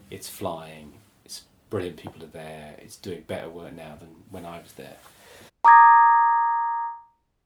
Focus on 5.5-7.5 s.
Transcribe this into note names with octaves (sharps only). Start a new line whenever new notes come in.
A#5 D6 D#6 G#6 A#6